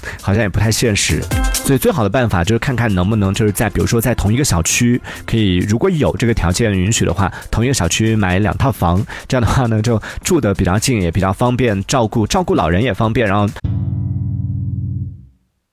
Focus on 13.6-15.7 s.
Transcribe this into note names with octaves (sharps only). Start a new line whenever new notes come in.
C2 F#2 A2 E3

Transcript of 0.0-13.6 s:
好像也不太现实。所以最好的办法就是看看能不能就是在比如说在同一个小区，可以如果有这个条件允许的话，同一个小区买两套房，这样的话呢就住的比较近，也比较方便照顾照顾老人也方便，然后